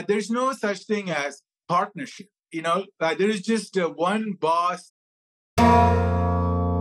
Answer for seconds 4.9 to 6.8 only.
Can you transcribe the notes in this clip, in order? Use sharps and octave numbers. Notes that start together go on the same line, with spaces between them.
F2 A#3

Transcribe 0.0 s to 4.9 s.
there's no such thing as partnership. You know, there is just one boss,